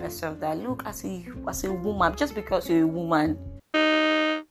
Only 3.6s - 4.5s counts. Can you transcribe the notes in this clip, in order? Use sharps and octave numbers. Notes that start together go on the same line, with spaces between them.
D#4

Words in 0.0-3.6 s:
myself that look, as a as a woman, just because you're a woman,